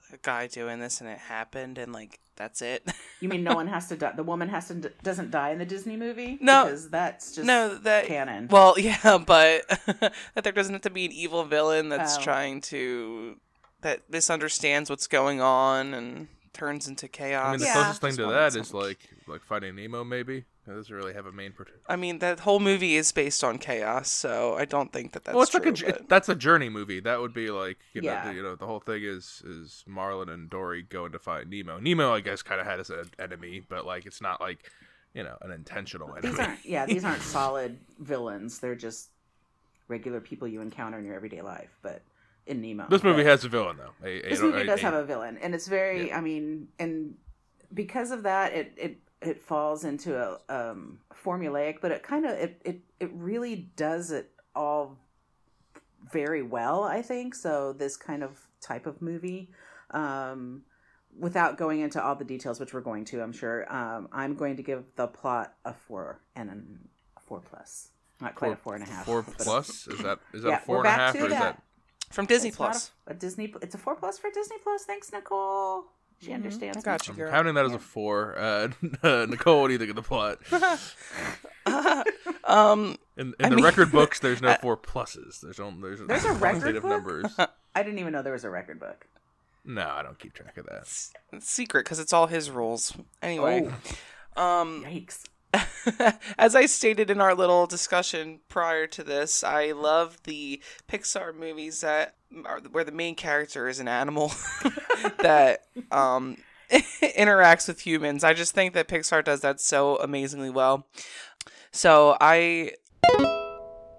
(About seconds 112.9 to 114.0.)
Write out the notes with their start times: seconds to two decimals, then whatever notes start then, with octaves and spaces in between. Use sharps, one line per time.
113.04 F5
113.09 B4
113.14 G#4
113.19 C#4
113.24 E5